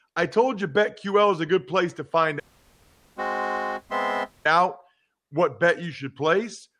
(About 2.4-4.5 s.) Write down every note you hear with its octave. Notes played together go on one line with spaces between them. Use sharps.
G#3 C4 F#4
G#3 B3 C4 E5 C6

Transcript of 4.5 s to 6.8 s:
out what bet you should place.